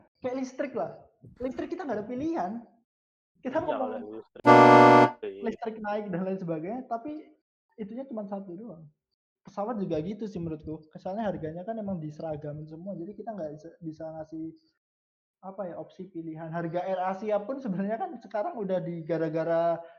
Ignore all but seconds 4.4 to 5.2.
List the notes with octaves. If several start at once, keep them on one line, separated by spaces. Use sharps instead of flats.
B2 A#3 D4